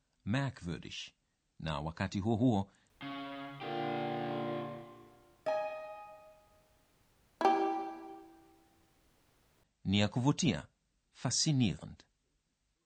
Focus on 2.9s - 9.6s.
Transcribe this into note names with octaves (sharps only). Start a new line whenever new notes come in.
C#3
A#2 D3 F4 G4
D#5 G#5
E4 G4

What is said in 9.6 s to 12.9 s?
ni ya kuvutia faszinierend